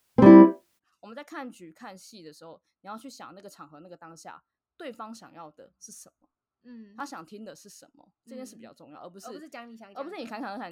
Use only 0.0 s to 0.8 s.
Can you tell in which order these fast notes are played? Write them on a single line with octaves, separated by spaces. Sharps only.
C4 G3 E4